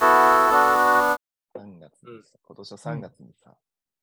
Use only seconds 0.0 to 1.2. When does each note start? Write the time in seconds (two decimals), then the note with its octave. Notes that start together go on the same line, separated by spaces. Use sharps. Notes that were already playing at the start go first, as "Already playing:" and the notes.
Already playing: B3 E4 F#4 A4
0.50 B3 D4 F#4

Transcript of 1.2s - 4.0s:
3月にさ、今年の3月にさ、